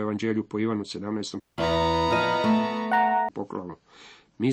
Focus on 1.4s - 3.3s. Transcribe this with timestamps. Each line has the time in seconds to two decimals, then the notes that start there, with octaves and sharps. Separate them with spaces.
1.58 E2 B3 A#5
2.10 F3 D#5
2.44 A3
2.92 F#5 A#5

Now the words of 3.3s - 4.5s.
poklovu. Mi